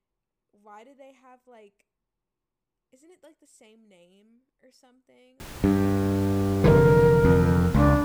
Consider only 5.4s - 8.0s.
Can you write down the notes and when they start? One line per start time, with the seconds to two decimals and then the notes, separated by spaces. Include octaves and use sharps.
5.64 G2
6.64 F1 D3 E3 A#4
7.25 F2
7.75 C#2 D4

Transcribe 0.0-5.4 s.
Why do they have like isn't it like the same name or something?